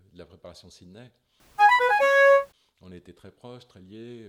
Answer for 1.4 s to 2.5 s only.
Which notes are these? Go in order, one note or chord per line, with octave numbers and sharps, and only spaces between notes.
G#5
B5
B4
G#5
C#5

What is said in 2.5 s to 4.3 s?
on était très proches, très liés.